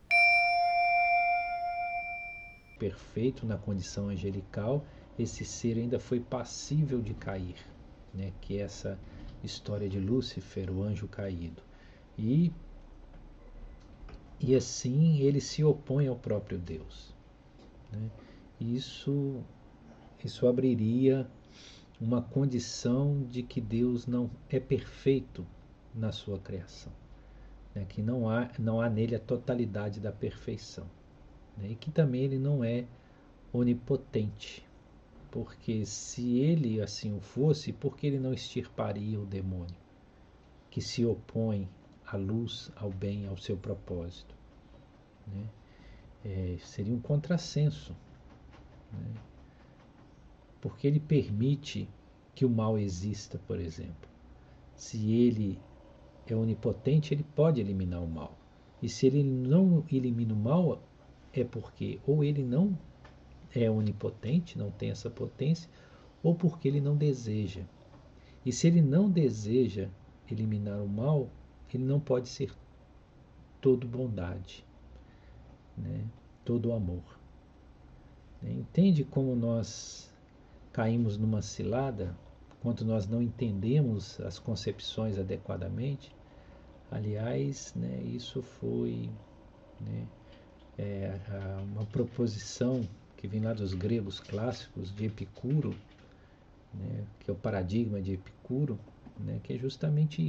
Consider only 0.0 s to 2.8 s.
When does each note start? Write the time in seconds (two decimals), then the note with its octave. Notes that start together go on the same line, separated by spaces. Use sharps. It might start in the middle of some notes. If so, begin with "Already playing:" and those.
0.11 F5 D7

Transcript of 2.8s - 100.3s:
perfeito na condição angelical, esse ser ainda foi passível de cair, né? que essa história de Lúcifer, o anjo caído. E, e assim ele se opõe ao próprio Deus. Né? Isso, isso abriria uma condição de que Deus não é perfeito na sua criação, né? que não há, não há nele a totalidade da perfeição, né? e que também ele não é onipotente, porque se ele assim o fosse, por que ele não extirparia o demônio que se opõe à luz, ao bem, ao seu propósito? Né? É, seria um contrassenso. Né? Porque ele permite que o mal exista, por exemplo. Se ele é onipotente, ele pode eliminar o mal. E se ele não elimina o mal, é porque ou ele não é onipotente, não tem essa potência, ou porque ele não deseja. E se ele não deseja eliminar o mal, ele não pode ser todo bondade, né? todo amor. Entende como nós caímos numa cilada quando nós não entendemos as concepções adequadamente? Aliás, né, isso foi né, é, uma proposição que vem lá dos gregos clássicos de Epicuro, né, que é o paradigma de Epicuro, né, que é justamente